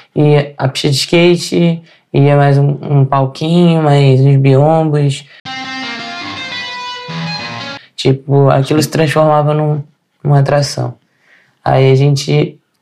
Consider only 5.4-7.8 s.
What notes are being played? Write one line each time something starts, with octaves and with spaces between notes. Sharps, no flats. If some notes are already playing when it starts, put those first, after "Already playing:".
C4
C4
A#3
F4
G2
C5
B4
E2
G#5
A#2
C#4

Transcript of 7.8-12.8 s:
tipo, aquilo se transformava num, numa atração. Aí a gente,